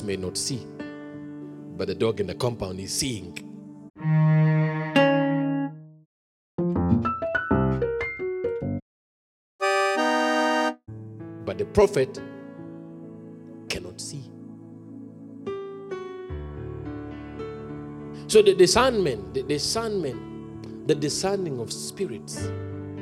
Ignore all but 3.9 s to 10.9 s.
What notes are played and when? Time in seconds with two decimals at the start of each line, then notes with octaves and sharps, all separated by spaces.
4.00 D#3
4.96 C#4
6.58 F3
6.75 F2
6.91 A#2
7.05 E6
7.22 E5
7.35 F#6
7.51 C2
7.82 A#4
8.01 C7
8.19 F#4
8.44 A#4
8.62 G1
9.62 G4 D5 D#6
9.97 B3 D#4 G5 A#5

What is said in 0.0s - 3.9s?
may not see. But the dog in the compound is seeing.